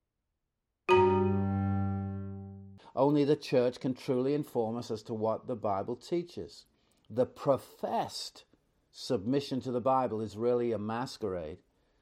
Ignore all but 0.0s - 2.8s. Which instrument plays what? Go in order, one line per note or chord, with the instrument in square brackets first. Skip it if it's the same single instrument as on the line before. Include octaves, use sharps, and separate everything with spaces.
[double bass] G2 G3 [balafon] F#4 A#5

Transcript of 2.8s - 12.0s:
Only the church can truly inform us as to what the Bible teaches. The professed submission to the Bible is really a masquerade.